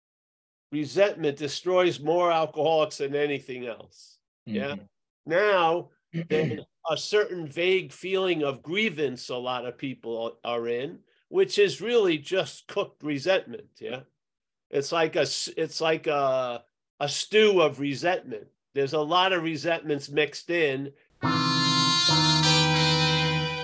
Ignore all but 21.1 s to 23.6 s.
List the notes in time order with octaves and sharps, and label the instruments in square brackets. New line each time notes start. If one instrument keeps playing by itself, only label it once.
[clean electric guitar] C3 D#3 E3 [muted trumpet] F4
[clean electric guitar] E2 D#3 E3
[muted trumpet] G4 [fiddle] B4 G5
[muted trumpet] C4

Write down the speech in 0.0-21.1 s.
Resentment destroys more alcoholics than anything else. Yeah. Mhm. Now, a certain vague feeling of grievance a lot of people are in, which is really just cooked resentment. Yeah. It's like a it's like a a stew of resentment. There's a lot of resentments mixed in,